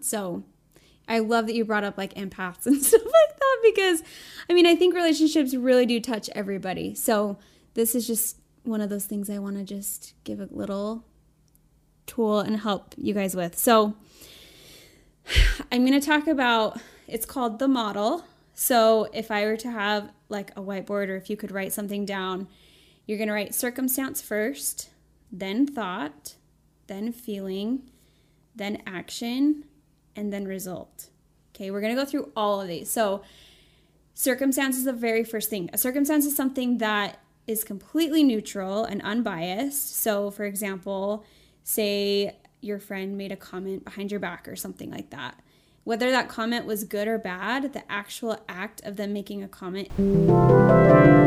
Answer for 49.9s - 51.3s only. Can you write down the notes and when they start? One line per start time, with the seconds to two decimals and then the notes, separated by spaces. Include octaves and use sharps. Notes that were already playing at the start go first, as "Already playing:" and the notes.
49.98 G3
50.14 E3
50.28 C3 F4 A4
50.43 C3
50.49 G4 B4
50.59 G3
50.69 C5 E5
50.74 E3
50.84 D5
50.89 D3 C5 E5
51.04 D3 D4 F4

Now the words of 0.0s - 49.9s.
So, I love that you brought up like empaths and stuff like that because I mean, I think relationships really do touch everybody. So, this is just one of those things I want to just give a little tool and help you guys with. So, I'm going to talk about it's called the model. So, if I were to have like a whiteboard or if you could write something down, you're going to write circumstance first, then thought, then feeling, then action, and then result. Okay, we're to go through all of these. So, circumstance is the very first thing. A circumstance is something that is completely neutral and unbiased. So, for example, say your friend made a comment behind your back or something like that. whether that comment was good or bad, the actual act of them making a comment